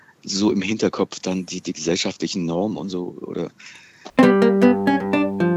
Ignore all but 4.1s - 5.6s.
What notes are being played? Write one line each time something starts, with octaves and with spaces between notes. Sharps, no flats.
C4
G3 B3
A#3
G2 B3
C#4
G2
D4
F3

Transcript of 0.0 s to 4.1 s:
so im Hinterkopf dann die, die gesellschaftlichen Normen und so oder